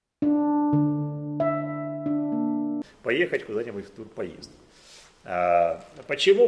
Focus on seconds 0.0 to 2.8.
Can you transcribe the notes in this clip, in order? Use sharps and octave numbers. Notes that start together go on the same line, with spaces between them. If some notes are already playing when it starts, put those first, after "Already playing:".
D4
D3
E5
D4
A#3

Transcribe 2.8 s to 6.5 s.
поехать куда-нибудь в турпоездку. Э, почему?